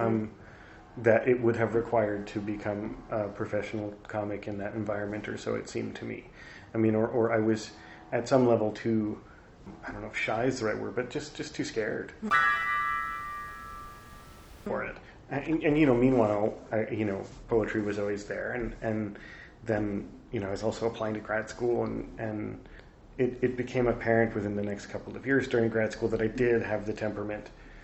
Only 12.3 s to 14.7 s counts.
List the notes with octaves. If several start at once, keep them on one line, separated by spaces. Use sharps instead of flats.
D6 E6 F#6 G#6 A#6 B6